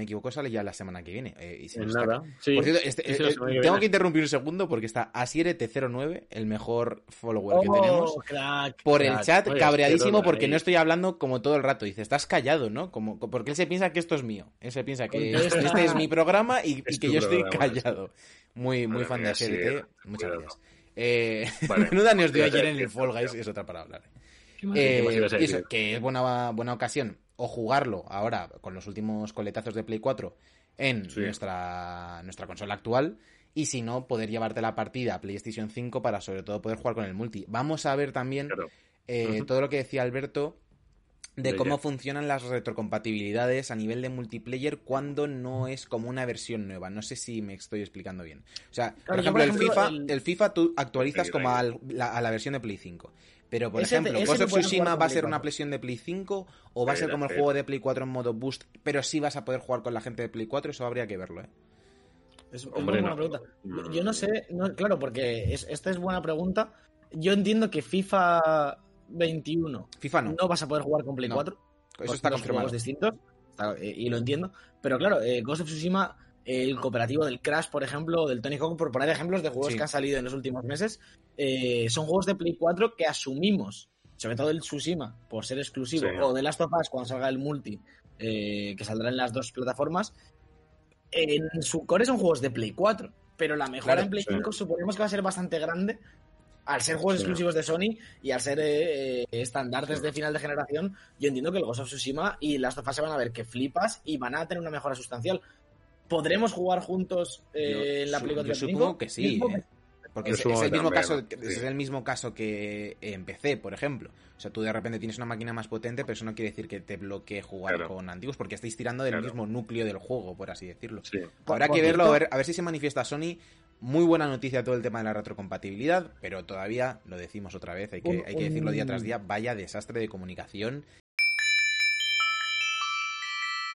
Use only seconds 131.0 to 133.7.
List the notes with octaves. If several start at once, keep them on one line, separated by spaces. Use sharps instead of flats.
D7
A6
A6
D7
G7
E6
A6
E7
D6
E7
B6
B6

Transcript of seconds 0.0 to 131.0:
equivoco sale ya la semana que viene. eh, y se En nos está- nada. Sí. Por cierto, este- Sí, eh, eh, tengo viene. que interrumpir un segundo porque está Asiere-T09, el mejor follower que Oh, tenemos crack, por el chat Oye, cabreadísimo porque no estoy hablando como todo el rato. Dice, estás callado, ¿no? Como, porque él se piensa que esto es mío. Él se piensa que Contesta. este es mi programa y, que yo estoy programa, callado. Muy, muy fan de sí, ASRT. eh. Muchas gracias. Eh, Vale. menuda nos dio ayer en el Fall Guys, es otra para hablar. ¿Qué más- Eh, qué más ibas a y eso, decir? que es buena, buena ocasión o jugarlo ahora con los últimos coletazos de Play 4 en Sí. nuestra, nuestra consola actual y si no, poder llevarte la partida a PlayStation 5 para sobre todo poder jugar con el multi. Vamos a ver también Claro. eh, todo lo que decía Alberto de cómo funcionan las retrocompatibilidades a nivel de multiplayer cuando no es como una versión nueva. No sé si me estoy explicando bien. O sea, por Claro, ejemplo, por el, FIFA, el- el... FIFA tú actualizas como al- la- a la versión de Play 5. Pero, por Ese ejemplo, ese Ghost of Tsushima va a ser una 4. versión de Play 5 o va a ser como el juego de Play 4 en modo boost, pero sí vas a poder jugar con la gente de Play 4, eso habría que verlo, ¿eh? Es, es Hombre, muy buena no. pregunta. No. Yo no sé, no, claro, porque es- esta es buena pregunta. Yo entiendo que FIFA 21 FIFA no. no vas a poder jugar con Play No. 4. Eso está confirmado. distintos. está- eh, y lo entiendo. Pero claro, eh, Ghost of Tsushima, el cooperativo del Crash, por ejemplo, o del Tony Hawk, por poner ejemplos de juegos Sí. que han salido en los últimos meses, eh, son juegos de Play 4 que asumimos, sobre todo el Tsushima, por ser exclusivo, Sí. o de Last of Us cuando salga el multi, eh, que saldrá en las dos plataformas, en su core son juegos de Play 4, pero la mejora Claro, en Play sí. 5 suponemos que va a ser bastante grande al ser juegos Sí. exclusivos de Sony y al ser eh, eh, estandartes de final de generación, yo entiendo que el Ghost of Tsushima y las of Us se van a ver que flipas y van a tener una mejora sustancial. ¿Podremos jugar juntos eh, Yo en la 4 yo supongo 5? que sí, ¿eh? Porque es, el mismo también, caso, sí. es el mismo caso que en PC, por ejemplo. O sea, tú de repente tienes una máquina más potente, pero eso no quiere decir que te bloquee jugar Claro. con antiguos, porque estáis tirando del Claro. mismo núcleo del juego, por así decirlo. Sí. Habrá que verlo, a cierto- ver, a ver si se manifiesta Sony. Muy buena noticia todo el tema de la retrocompatibilidad, pero todavía, lo decimos otra vez, hay que, Un- hay que decirlo día tras día, vaya desastre de comunicación,